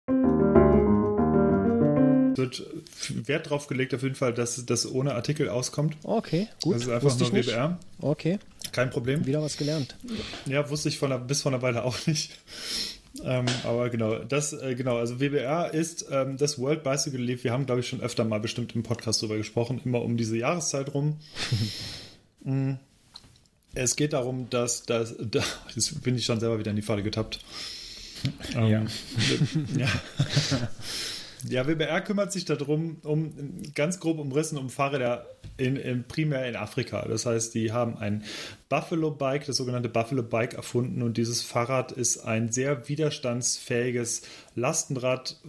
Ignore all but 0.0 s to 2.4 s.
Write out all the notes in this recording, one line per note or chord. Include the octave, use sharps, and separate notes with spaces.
C4
D#2
G3
D2
G#3
G#2
G#3
D#2
G3
G2
A#3
D3
C4